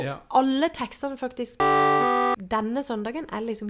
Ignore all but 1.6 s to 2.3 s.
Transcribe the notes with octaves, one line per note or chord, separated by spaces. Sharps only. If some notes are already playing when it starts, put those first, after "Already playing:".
Already playing: D3 G4
B3